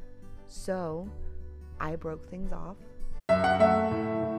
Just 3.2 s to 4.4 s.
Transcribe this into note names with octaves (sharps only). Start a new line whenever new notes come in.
F#2 E5
F#5
A3 E5
A2
A2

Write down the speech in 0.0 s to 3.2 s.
So I broke things off.